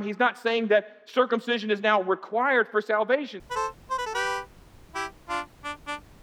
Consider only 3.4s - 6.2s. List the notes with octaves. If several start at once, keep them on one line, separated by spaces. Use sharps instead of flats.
B4
A4 C5
C5
B4
A4
G4 B4
E4 G4
D4 F4
D4
D4